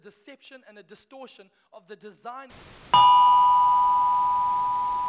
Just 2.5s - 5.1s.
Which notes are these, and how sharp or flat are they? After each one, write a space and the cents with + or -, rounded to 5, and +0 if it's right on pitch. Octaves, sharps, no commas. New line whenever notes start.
G#5 +0 B5 +0 D#6 -30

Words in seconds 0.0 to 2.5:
deception and a distortion of the design